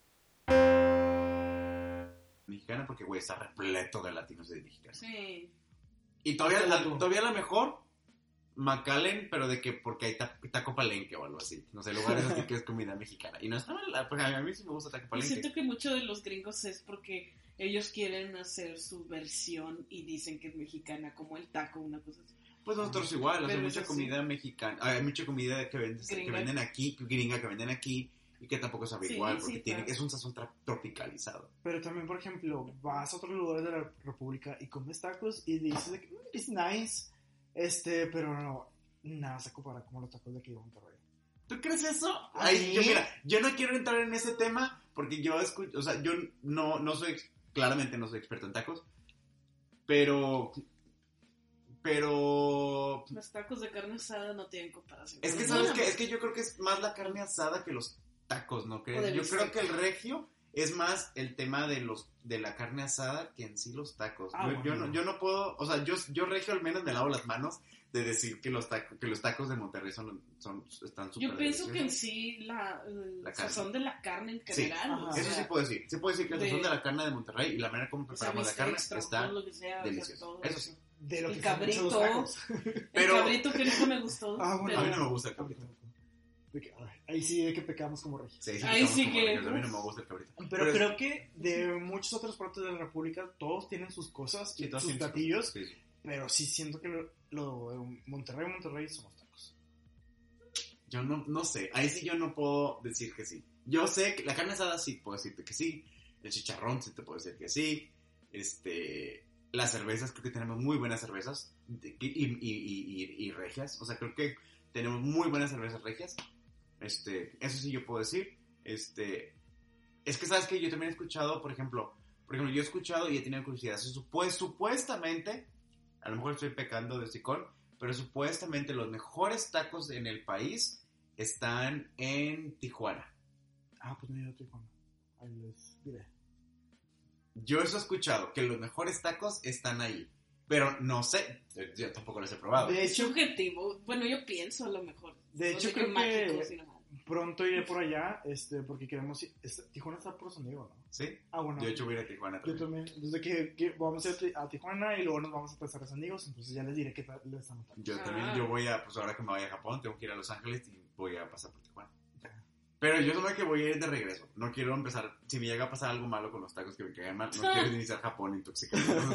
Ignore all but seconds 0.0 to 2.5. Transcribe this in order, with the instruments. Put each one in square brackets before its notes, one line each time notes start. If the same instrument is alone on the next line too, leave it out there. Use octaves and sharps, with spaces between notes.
[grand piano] F2 C4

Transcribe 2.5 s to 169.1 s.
mexicana porque, güey, está repleto de latinos y de mexicanos. Sí. Y todavía, la, todavía la mejor, McAllen, pero de que porque hay ta- taco palenque o algo así. No sé, lugares así que es comida mexicana. Y no está mal, porque a mí sí me gusta taco palenque. siento que mucho de los gringos es porque ellos quieren hacer su versión y dicen que es mexicana, como el taco, una cosa así. Pues nosotros igual, o sea, Pero mucha sí. comida mexicana, hay mucha comida que venden, que Gringa. venden aquí, gringa que venden aquí, y que tampoco sabe Sí, igual, sí, porque tiene, claro. es un sazón tropicalizado. Pero también, por ejemplo, vas a otros lugares de la República y comes tacos y dices de que "Mm, it's nice, este, pero no, nada se compara como los tacos de aquí de Monterrey. ¿Tú crees eso? Ay. Yo, mira, yo no quiero entrar en ese tema porque yo escucho, o sea, yo no, no soy, claramente no soy experto en tacos, pero, pero, Los tacos de carne asada no tienen comparación. es que con sabes que, es que yo creo que es más la carne asada que los tacos, ¿no crees? Yo creo que el regio es más el tema de los, de la carne asada que en sí los tacos. Ah, yo, yo bueno. no, yo no puedo, o sea, yo, yo regio al menos me lavo las manos de decir que los tacos, que los tacos de Monterrey son, son, están súper Yo pienso que en sí la, el La carne. sazón de la carne en Sí, general. ajá. o Eso sea, sí puedo decir. Sí puedo decir que el de- sazón de la carne de Monterrey y la manera como o sea, preparamos la carne bistecs, está todo lo que sea, o sea, delicioso. todo Eso sí. De lo El que hecho los cabrito. tacos. Pero- El cabrito que nunca me gustó. Ah, bueno, A mí pero- no me gusta el cabrito. De que, ay, ahí sí de que pecamos como regios. Sí, sí, Ahí sí como que- regios, A mí no me gusta el cabrito. Pero, creo que de muchas otras partes de la República todos tienen sus cosas sí, y todos sus su- platillos, sí, sí. pero sí siento que lo, lo de Monterrey, Monterrey son los tacos. Yo no, no sé. Ahí sí yo no puedo decir que sí. Yo sé que la carne asada sí puedo decirte que sí. El chicharrón sí te puedo decir que sí. Este. Las cervezas, creo que tenemos muy buenas cervezas. de- Y, y, y, y- y regias. O sea, creo que tenemos muy buenas cervezas regias. Este. Eso sí yo puedo decir. Este. Es que sabes que yo también he escuchado, por ejemplo. Por ejemplo, yo he escuchado y he tenido curiosidad. Supu- supuestamente. A lo mejor estoy pecando de sicón. Pero supuestamente los mejores tacos en el país están en Tijuana. Ah, pues no he ido a Tijuana. Ahí les diré. Yo eso he escuchado, que los mejores tacos están ahí. Pero no sé, yo tampoco los he probado. De Es hecho, subjetivo. Bueno, yo pienso a lo mejor. De No hecho, creo que- mágico, sino- pronto iré por allá, este, porque queremos ir. este, Tijuana está por San Diego, ¿no? ¿Sí? Ah, bueno. Yo de hecho voy a ir a Tijuana Yo también. también, desde que, que vamos a ir a Ti- a Tijuana y luego nos vamos a pasar a San Diego, entonces ya les diré qué tal les notando. Yo Ah. también, yo voy a, pues ahora que me vaya a Japón, tengo que ir a Los Ángeles y voy a pasar por Tijuana. Pero yo no que voy a ir de regreso. No quiero empezar, si me llega a pasar algo malo con los tacos que me caigan mal, no quiero iniciar Japón intoxicado.